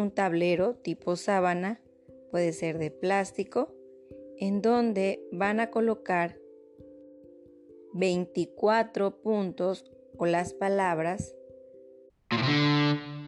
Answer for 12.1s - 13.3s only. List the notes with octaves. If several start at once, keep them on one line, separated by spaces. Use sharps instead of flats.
A#2
A2
C3
D3